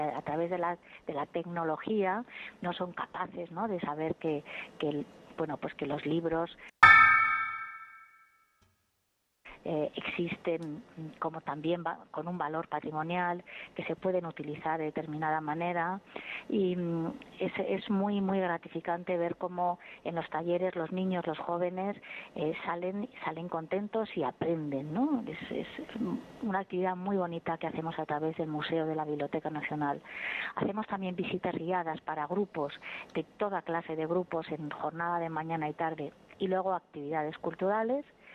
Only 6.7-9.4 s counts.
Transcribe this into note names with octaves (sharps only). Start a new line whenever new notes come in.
D#6 E6 G6 A6 C#7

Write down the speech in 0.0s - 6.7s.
a, través de la de la tecnología no son capaces ¿no? de saber que, que el, bueno, pues que los libros